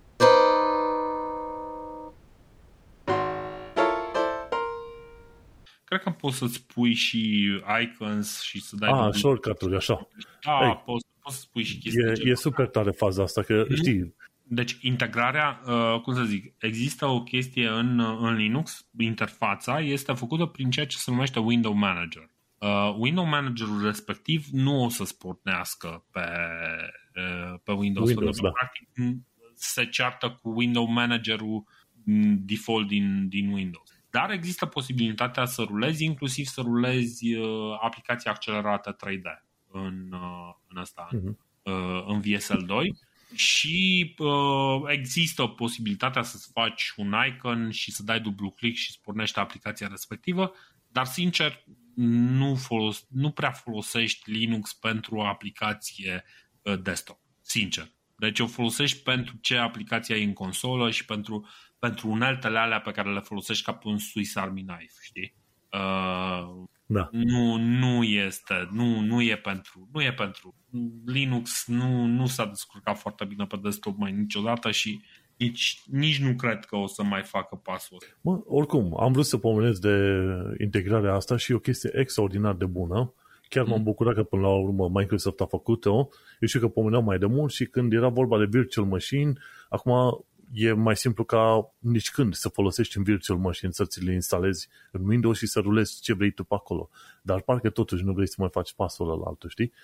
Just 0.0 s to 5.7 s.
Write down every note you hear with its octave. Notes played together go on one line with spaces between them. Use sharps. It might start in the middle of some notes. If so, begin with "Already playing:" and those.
D#4 B4 C5 D5
G#1 F#4 C6
E4 F4 A4 A#4 C#5 F5
E4 A4 C5 D5
A#4 C6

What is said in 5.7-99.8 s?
cred că poți să-ți pui și icons și să dai... Ah, shortcut-uri, așa. Da, hey, poți, poți să pui și chestii. E, e super tare faza asta, că mm-hmm. știi... Deci integrarea, uh, cum să zic, există o chestie în, în Linux, interfața este făcută prin ceea ce se numește Window Manager. Uh, window Managerul respectiv nu o să-ți pornească pe, uh, pe Windows, Windows da. practic se ceartă cu Window Managerul default din, din Windows. Dar există posibilitatea să rulezi, inclusiv să rulezi uh, aplicații accelerată 3D în, uh, în asta, uh-huh. uh, în VSL2 și uh, există posibilitatea să-ți faci un icon și să dai dublu click și să pornești aplicația respectivă, dar sincer nu, folos, nu prea folosești Linux pentru o aplicație uh, desktop, sincer. Deci o folosești pentru ce aplicația ai în consolă și pentru, pentru uneltele alea pe care le folosești ca pe un Swiss Army Knife, știi? Uh, da. Nu, nu este, nu, nu e pentru, nu e pentru. Linux nu, nu s-a descurcat foarte bine pe desktop mai niciodată și nici, nici nu cred că o să mai facă pasul ăsta. Mă, oricum, am vrut să pomenesc de integrarea asta și o chestie extraordinar de bună. Chiar m-am mm. bucurat că până la urmă Microsoft a făcut-o. Eu știu că pomeneam mai de mult și când era vorba de virtual machine, acum e mai simplu ca nici când să folosești în virtual machine, să ți le instalezi în Windows și să rulezi ce vrei tu pe acolo. Dar parcă totuși nu vrei să mai faci pasul ăla altul, știi?